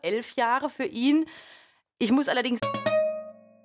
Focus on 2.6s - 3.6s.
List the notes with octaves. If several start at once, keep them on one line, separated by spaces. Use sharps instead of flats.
C#5
C#5
D#5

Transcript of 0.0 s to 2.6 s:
elf Jahre für ihn. Ich muss allerdings